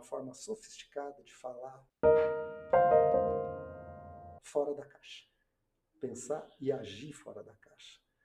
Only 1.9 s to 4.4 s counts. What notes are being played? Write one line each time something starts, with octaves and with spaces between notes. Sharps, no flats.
A#4 D#5
C5 F5
A#4 D#5
C5
A#4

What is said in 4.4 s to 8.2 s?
fora da caixa. Pensar e agir fora da caixa.